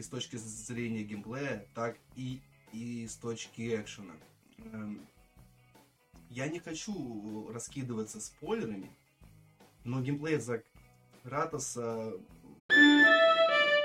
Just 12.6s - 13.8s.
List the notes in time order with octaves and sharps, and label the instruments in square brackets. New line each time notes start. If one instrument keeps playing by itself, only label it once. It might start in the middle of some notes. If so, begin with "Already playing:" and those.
[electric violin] D4 A6
E5
D5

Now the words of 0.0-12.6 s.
с точки зрения геймплея, так и, и с точки экшена. Эм, Я не хочу раскидываться спойлерами, но геймплей за Кратоса